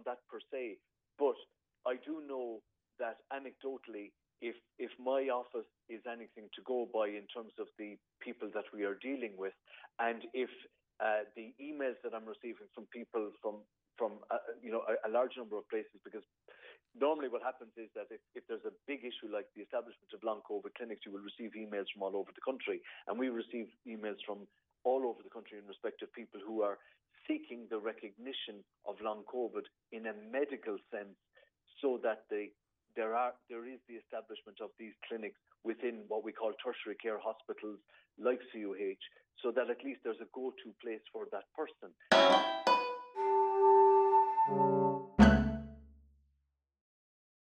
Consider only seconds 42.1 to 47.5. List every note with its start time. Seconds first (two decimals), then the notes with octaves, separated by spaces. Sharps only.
42.12 F#3 C4 C#4 E4
42.30 E4 G5
42.67 B4
43.16 G4 A5
44.46 C#3 G3
45.18 C#2 G#3 A3 B3 E5 F#6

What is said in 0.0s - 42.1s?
that per se, but I do know that anecdotally if if my office is anything to go by in terms of the people that we are dealing with, and if uh, the emails that I'm receiving from people from from uh, you know a, a, large number of places because normally what happens is that if, if there's a big issue like the establishment of long COVID clinics, you will receive emails from all over the country, and we receive emails from all over the country in respect of people who are seeking the recognition of long COVID in a medical sense, so that they there are there is the establishment of these clinics within what we call tertiary care hospitals like CUH, so that at least there's a go-to place for that person,